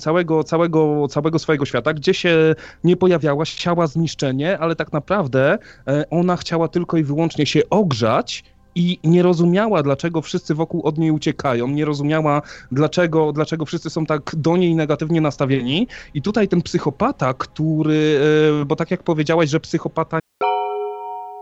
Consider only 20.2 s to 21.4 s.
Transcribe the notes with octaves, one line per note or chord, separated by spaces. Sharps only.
G#4 F#5 A#5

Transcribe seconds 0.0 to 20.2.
całego, całego, całego swojego świata, gdzie się nie pojawiała, chciała zniszczenie, ale tak naprawdę e, ona chciała tylko i wyłącznie się ogrzać i nie rozumiała, dlaczego wszyscy wokół od niej uciekają, nie rozumiała, dlaczego, dlaczego wszyscy są tak do niej negatywnie nastawieni. I tutaj ten psychopata, który, e, bo tak jak powiedziałaś, że psychopata